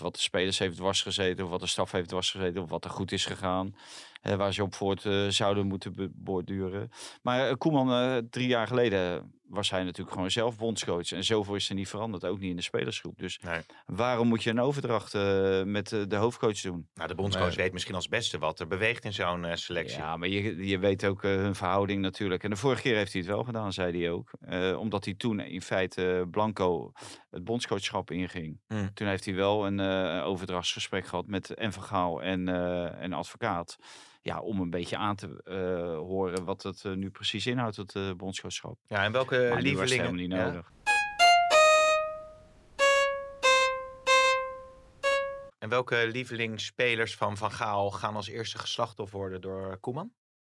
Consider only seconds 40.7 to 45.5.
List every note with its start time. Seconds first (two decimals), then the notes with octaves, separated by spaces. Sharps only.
40.87 G#5
41.19 F5
41.51 D#5
42.79 C#5
43.43 C5
44.07 C5
45.04 C#5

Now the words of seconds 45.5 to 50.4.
en welke lievelingsspelers van Van Gaal gaan als eerste geslachtoffer worden door Koeman?